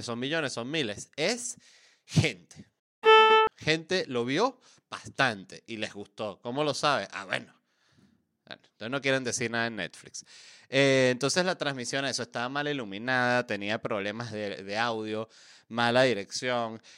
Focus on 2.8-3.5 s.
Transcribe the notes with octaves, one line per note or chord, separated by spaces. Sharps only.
A4